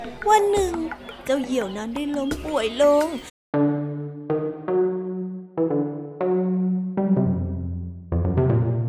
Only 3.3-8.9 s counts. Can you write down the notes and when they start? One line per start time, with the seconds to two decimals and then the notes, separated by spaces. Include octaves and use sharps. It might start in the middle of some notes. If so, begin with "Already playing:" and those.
3.54 D3
4.30 D#3
4.68 F#3
5.57 E3
5.70 D3
6.21 F#3
6.97 G3
7.07 F#3
7.17 C3
7.26 F#2
7.35 F2
8.12 F2
8.25 F#2
8.37 C3
8.50 A#2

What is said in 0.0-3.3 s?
วันหนึ่งเจ้าเหยี่ยวนั้นได้ล้มป่วยลง